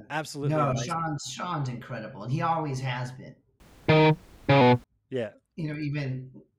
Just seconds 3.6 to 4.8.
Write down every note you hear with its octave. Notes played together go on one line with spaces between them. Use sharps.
D#3
C#3
B2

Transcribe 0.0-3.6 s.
absolutely No, amazing. Shawn's Shawn's incredible, and he always has been.